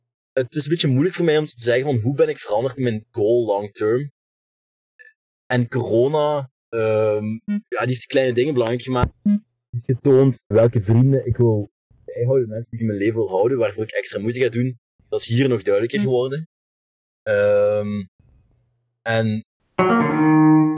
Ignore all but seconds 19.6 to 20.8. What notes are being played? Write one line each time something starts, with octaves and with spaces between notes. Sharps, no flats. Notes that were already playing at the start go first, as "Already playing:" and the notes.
F#3
A#3
D3
D#3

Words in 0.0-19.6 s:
Het is een beetje moeilijk voor mij om te zeggen van hoe ben ik veranderd in mijn goal long term. En corona, um, ja, die heeft kleine dingen belangrijk gemaakt. Het getoond welke vrienden ik wil bijhouden, mensen die ik in mijn leven wil houden, waarvoor ik extra moeite ga doen. Dat is hier nog duidelijker geworden. Um, en